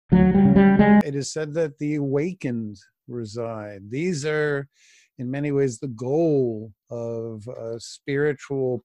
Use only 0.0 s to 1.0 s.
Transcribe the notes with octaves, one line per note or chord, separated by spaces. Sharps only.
D2 F#3
G3
C#3
G3
G#3